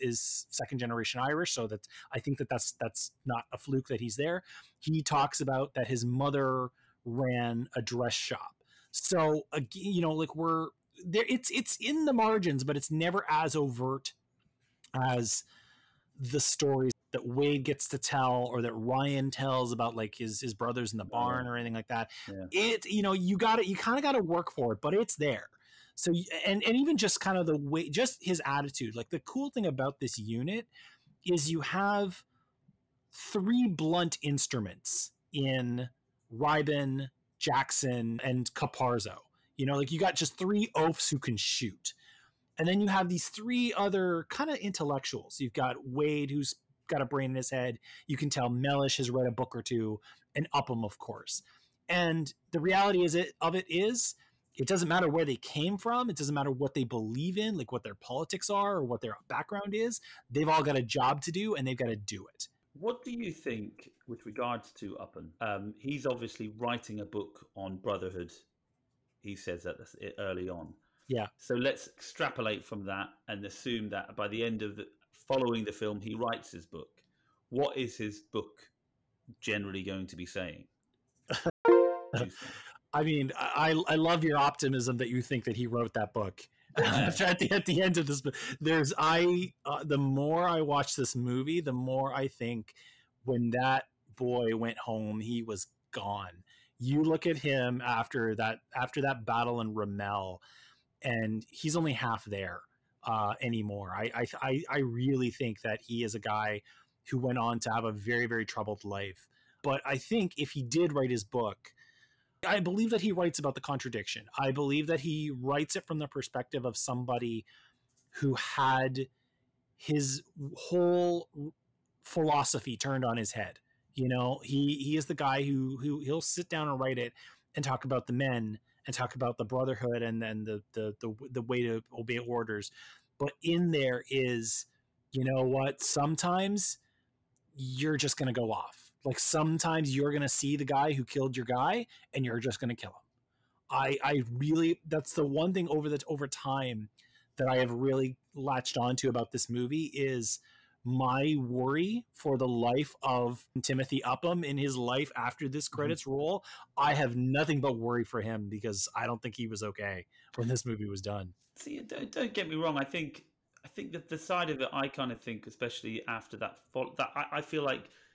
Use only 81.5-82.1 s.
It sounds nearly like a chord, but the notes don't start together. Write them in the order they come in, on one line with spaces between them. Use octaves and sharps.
A#4 F4 C5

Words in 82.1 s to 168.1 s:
I mean, I I love your optimism that you think that he wrote that book. at the at the end of this, book, there's I uh, the more I watch this movie, the more I think when that boy went home, he was gone. You look at him after that after that battle in Ramelle, and he's only half there uh, anymore. I I I really think that he is a guy who went on to have a very very troubled life. But I think if he did write his book, I believe that he writes about the contradiction. I believe that he writes it from the perspective of somebody who had his whole philosophy turned on his head. You know, he he is the guy who who he'll sit down and write it and talk about the men and talk about the brotherhood and then the the the, the way to obey orders. But in there is, you know what? Sometimes you're just going to go off. Like sometimes you're going to see the guy who killed your guy and you're just going to kill him. I I really that's the one thing over that over time that I have really latched onto about this movie is my worry for the life of Timothy Upham in his life after this mm-hmm. credits mm-hmm. roll. I have nothing but worry for him because I don't think he was okay when this movie was done. See, don't, don't get me wrong. I think I think that the side of it I kind of think, especially after that, that I, I feel like